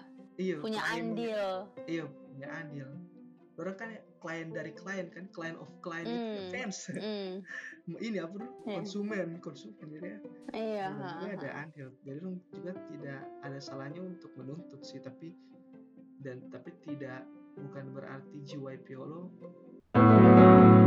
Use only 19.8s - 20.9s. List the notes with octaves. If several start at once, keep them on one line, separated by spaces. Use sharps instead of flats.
A2 B3
A3
F#3
B3
F#3 C#4
A2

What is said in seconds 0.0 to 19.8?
iya punya klien- andil. iya punya andil orang kan klien dari klien kan klien of klien itu kan Hmm. fans Hmm. ini apa tuh Iya. konsumen konsumen jadi ya Iya. juga ada andil jadi orang juga tidak ada salahnya untuk menuntut sih tapi dan tapi tidak bukan berarti JYP lo